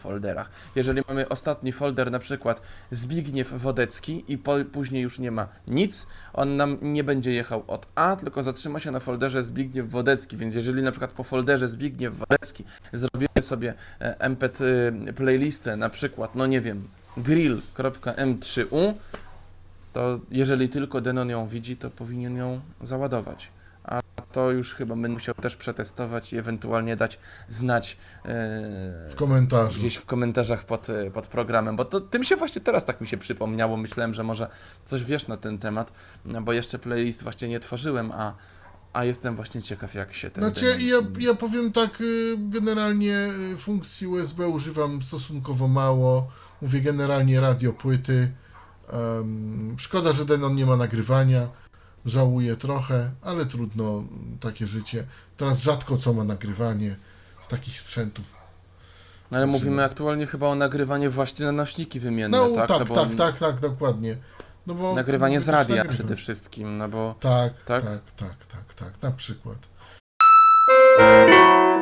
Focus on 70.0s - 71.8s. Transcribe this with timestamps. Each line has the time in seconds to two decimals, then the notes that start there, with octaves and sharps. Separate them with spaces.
70.21 E6
70.69 C5
70.98 A2 A#4 C5
71.28 F#3 E4 F#4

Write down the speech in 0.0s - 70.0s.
folderach. Jeżeli mamy ostatni folder, na przykład Zbigniew Wodecki i po, później już nie ma nic, on nam nie będzie jechał od A, tylko zatrzyma się na folderze Zbigniew Wodecki, więc jeżeli na przykład po folderze Zbigniew Wodecki zrobimy sobie e, MP3 playlistę, na przykład, no nie wiem, grill.m3u, to jeżeli tylko Denon ją widzi, to powinien ją załadować. A to już chyba będę musiał też przetestować i ewentualnie dać znać e, W komentarzu. gdzieś w komentarzach pod, e, pod programem, bo to tym się właśnie teraz tak mi się przypomniało. Myślałem, że może coś wiesz na ten temat, no bo jeszcze playlist właśnie nie tworzyłem, a, a jestem właśnie ciekaw, jak się ten. Znaczy, Denon- ja, ja powiem tak, y, generalnie y, funkcji USB używam stosunkowo mało. Mówię generalnie radio, płyty. Em, szkoda, że Denon nie ma nagrywania. Żałuję trochę, ale trudno, takie życie. Teraz rzadko co ma nagrywanie z takich sprzętów. No, ale mówimy Zaczynam. aktualnie chyba o nagrywaniu właśnie na nośniki wymienne, No tak? tak, No tak, tak, tak, dokładnie. No bo Nagrywanie z radia nagrywam. przede wszystkim, no bo Tak, Tak? tak, tak, tak, tak, na przykład.